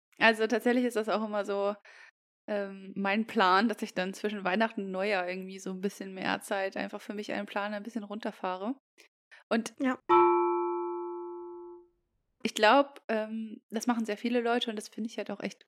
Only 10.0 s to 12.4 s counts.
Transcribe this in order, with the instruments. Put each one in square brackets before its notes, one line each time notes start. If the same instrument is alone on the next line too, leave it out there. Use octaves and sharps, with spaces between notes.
[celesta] F4 A5 B5 C#6 E6 D7